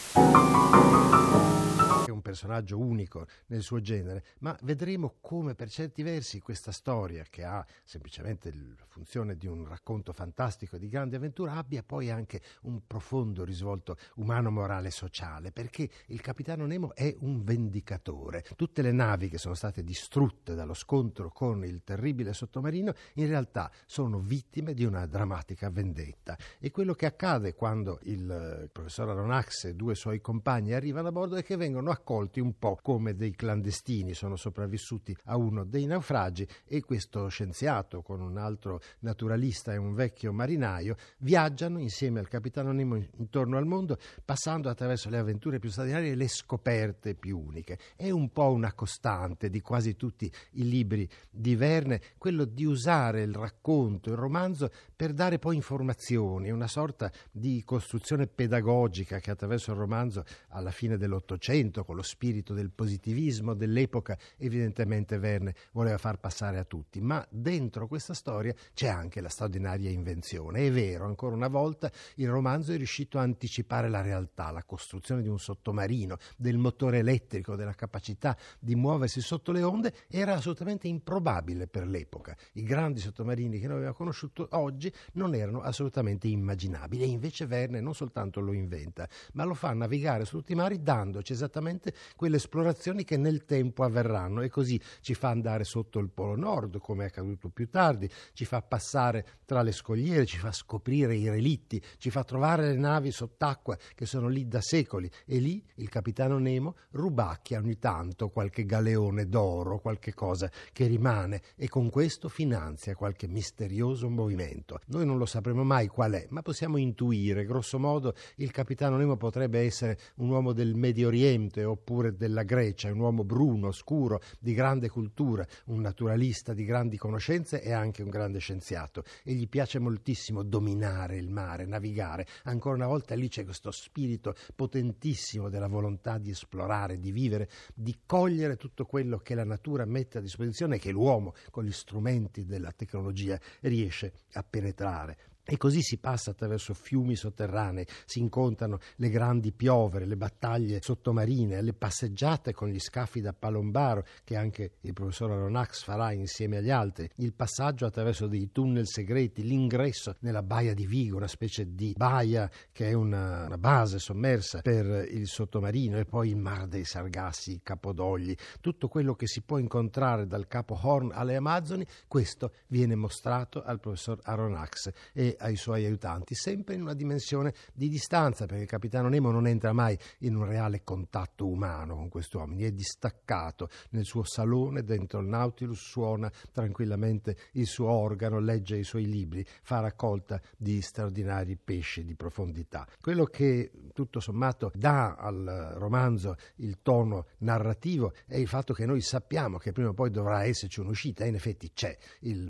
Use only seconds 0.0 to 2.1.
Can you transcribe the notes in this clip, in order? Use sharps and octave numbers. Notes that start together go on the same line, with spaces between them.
C#2 C3 D#3 F#3 B3 F#5 G#5
C6 D6
B5 C#6
C#2 C3 D#3 F#3 B3 C6 D6
C#6 D#6
D6 E6
A#1 G#2 D#3
E6
C#6 D#6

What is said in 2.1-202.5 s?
un personaggio unico nel suo genere, ma vedremo come per certi versi questa storia, che ha semplicemente la funzione di un racconto fantastico di grande avventura, abbia poi anche un profondo risvolto umano, morale e sociale, perché il capitano Nemo è un vendicatore. Tutte le navi che sono state distrutte dallo scontro con il terribile sottomarino in realtà sono vittime di una drammatica vendetta e quello che accade quando il eh, professor professor Aronax e due suoi compagni arrivano a bordo e che vengono accolti un po' come dei clandestini, sono sopravvissuti a uno dei naufragi e questo scienziato con un altro naturalista e un vecchio marinaio viaggiano insieme al capitano Nemo intorno al mondo passando attraverso le avventure più straordinarie e le scoperte più uniche. È un po' una costante di quasi tutti i libri di Verne quello di usare il racconto, il romanzo per dare poi informazioni, una sorta di costruzione pedagogica logica che attraverso il romanzo alla fine dell'Ottocento, con lo spirito del positivismo dell'epoca, evidentemente Verne voleva far passare a tutti. Ma dentro questa storia c'è anche la straordinaria invenzione. È vero, ancora una volta il romanzo è riuscito a anticipare la realtà, la costruzione di un sottomarino, del motore elettrico, della capacità di muoversi sotto le onde, era assolutamente improbabile per l'epoca. I grandi sottomarini che noi abbiamo conosciuto oggi non erano assolutamente immaginabili e invece Verne non soltanto lo inventa, inventa, ma lo fa navigare su tutti i mari dandoci esattamente quelle esplorazioni che nel tempo avverranno e così ci fa andare sotto il Polo Nord, come è accaduto più tardi, ci fa passare tra le scogliere, ci fa scoprire i relitti, ci fa trovare le navi sott'acqua che sono lì da secoli e lì il capitano Nemo rubacchia ogni tanto qualche galeone d'oro, qualche cosa che rimane e con questo finanzia qualche misterioso movimento. Noi non lo sapremo mai qual è, ma possiamo intuire, grosso modo, il capitano Nemo potrebbe essere un uomo del Medio Oriente oppure della Grecia, un uomo bruno, scuro, di grande cultura, un naturalista di grandi conoscenze e anche un grande scienziato. E gli piace moltissimo dominare il mare, navigare. Ancora una volta lì c'è questo spirito potentissimo della volontà di esplorare, di vivere, di cogliere tutto quello che la natura mette a disposizione e che l'uomo con gli strumenti della tecnologia riesce a penetrare. E così si passa attraverso fiumi sotterranei, si incontrano le grandi piovere, le battaglie sottomarine, le passeggiate con gli scafi da palombaro che anche il professor Aronax farà insieme agli altri, il passaggio attraverso dei tunnel segreti, l'ingresso nella baia di Vigo, una specie di baia che è una, una base sommersa per il sottomarino e poi il mar dei Sargassi, i Capodogli, tutto quello che si può incontrare dal capo Horn alle Amazzoni, questo viene mostrato al professor Aronax ai suoi aiutanti, sempre in una dimensione di distanza, perché il capitano Nemo non entra mai in un reale contatto umano con questi uomini, è distaccato nel suo salone dentro il Nautilus, suona tranquillamente il suo organo, legge i suoi libri, fa raccolta di straordinari pesci di profondità. Quello che tutto sommato dà al romanzo il tono narrativo è il fatto che noi sappiamo che prima o poi dovrà esserci un'uscita e in effetti c'è. Il